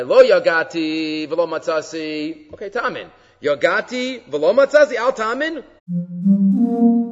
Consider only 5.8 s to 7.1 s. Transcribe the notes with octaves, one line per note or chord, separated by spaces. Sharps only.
F3
G3
C4
A#3